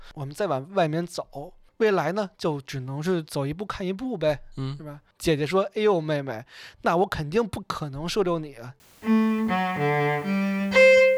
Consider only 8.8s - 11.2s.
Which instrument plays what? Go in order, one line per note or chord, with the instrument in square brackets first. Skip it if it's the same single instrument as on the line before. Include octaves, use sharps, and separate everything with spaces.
[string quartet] A3
F#3
D3
G3
C5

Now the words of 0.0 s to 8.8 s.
我们再往外面走。未来呢，就只能是走一步看一步呗。”嗯是吧？姐姐说：“哎呦，妹妹，那我肯定不可能收留你啊！